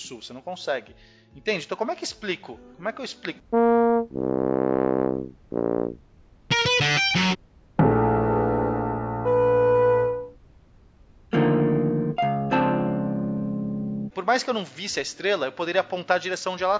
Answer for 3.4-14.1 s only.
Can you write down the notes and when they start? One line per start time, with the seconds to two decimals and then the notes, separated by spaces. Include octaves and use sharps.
3.53 A#3
4.13 C2
5.52 A#1
6.52 A#4
6.66 B4
6.81 D3
6.97 G5
7.16 F#2
7.79 A#1 E2 A3
9.25 B4
11.33 D3 D#3 F3 A3 A#3
12.18 C#2 F5
12.51 C#2 F3 C4 D4 A5